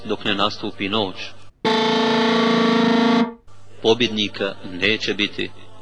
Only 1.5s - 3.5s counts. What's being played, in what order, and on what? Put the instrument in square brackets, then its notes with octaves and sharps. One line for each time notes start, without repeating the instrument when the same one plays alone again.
[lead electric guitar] A#3 A4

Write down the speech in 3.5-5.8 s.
Pobjednika neće biti,